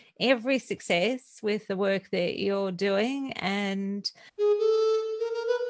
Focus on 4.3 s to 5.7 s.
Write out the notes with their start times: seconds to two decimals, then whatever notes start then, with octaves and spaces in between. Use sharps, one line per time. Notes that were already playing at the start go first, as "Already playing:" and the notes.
4.38 G#4
4.59 A4
5.19 A#4
5.34 A#4
5.47 B4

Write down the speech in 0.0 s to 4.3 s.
every success with the work that you're doing, and